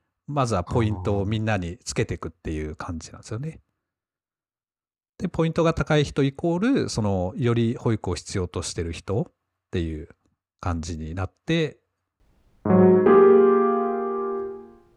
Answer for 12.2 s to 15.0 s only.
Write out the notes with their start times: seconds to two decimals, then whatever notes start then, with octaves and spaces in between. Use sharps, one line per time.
12.65 G#2 F#3
13.06 A#3 F4 G4 G#4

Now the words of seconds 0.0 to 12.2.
まずはポイントをみんなにつけていくっていう感じなんですよね。で、ポイントが高い人イコール、その、より保育を必要としてる人っていう感じになって、